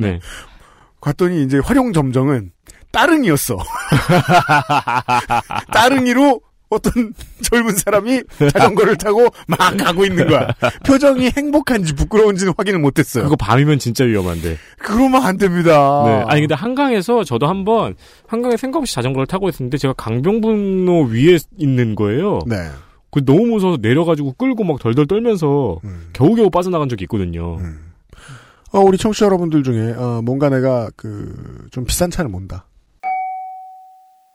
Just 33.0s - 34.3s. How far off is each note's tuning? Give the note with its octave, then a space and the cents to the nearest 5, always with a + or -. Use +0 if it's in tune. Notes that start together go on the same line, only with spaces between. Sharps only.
F#5 +30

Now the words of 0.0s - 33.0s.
네. 갔더니 이제 활용 점정은 따릉이었어. 따릉이로 어떤 젊은 사람이 자전거를 타고 막 가고 있는 거야. 표정이 행복한지 부끄러운지는 확인을 못했어요. 그거 밤이면 진짜 위험한데. 그러면 안 됩니다. 네. 아니 근데 한강에서 저도 한번 한강에 생각 없이 자전거를 타고 있었는데 제가 강병분로 위에 있는 거예요. 네. 그 너무 무서워서 내려가지고 끌고 막 덜덜 떨면서 음. 겨우겨우 빠져나간 적이 있거든요. 음. 어, 우리 청취자 여러분들 중에 어, 뭔가 내가 그 좀 비싼 차를 몬다.